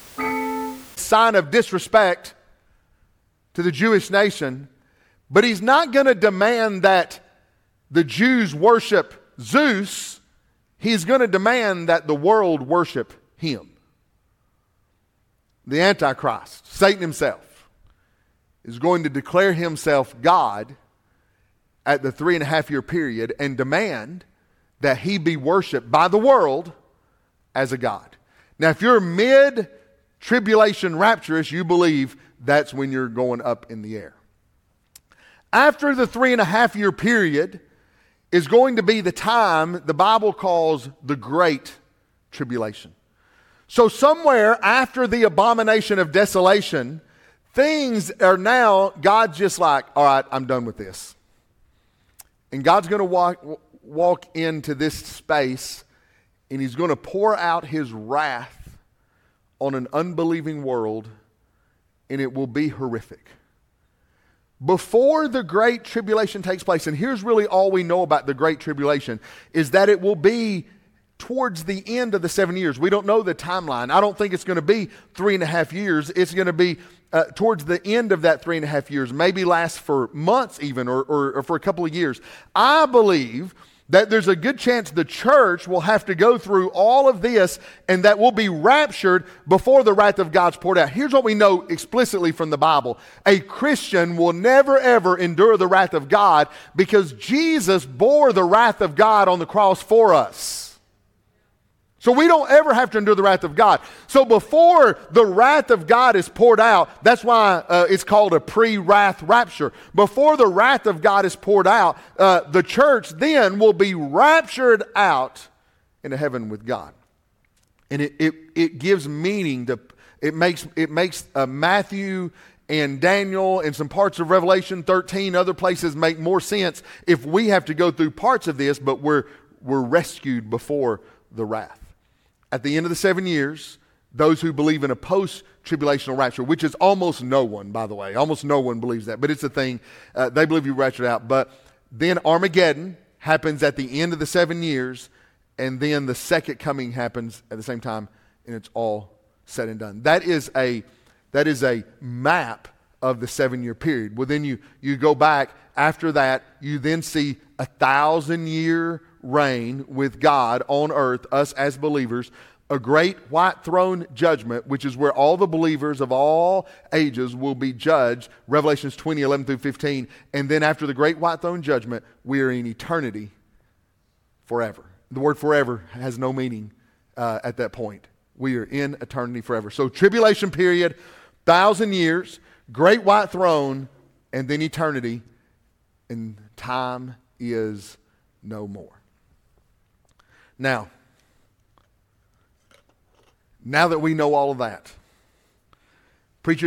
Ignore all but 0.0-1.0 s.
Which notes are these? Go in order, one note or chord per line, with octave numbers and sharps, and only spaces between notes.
C4 A4 D#6 B6 C#7